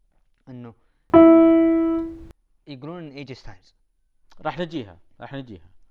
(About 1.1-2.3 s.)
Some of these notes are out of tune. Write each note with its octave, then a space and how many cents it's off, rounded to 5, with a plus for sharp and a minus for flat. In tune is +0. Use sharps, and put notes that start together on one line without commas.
E4 -5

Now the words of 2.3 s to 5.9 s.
يقولون إي جي ستايلز. راح نجيها راح نجيها.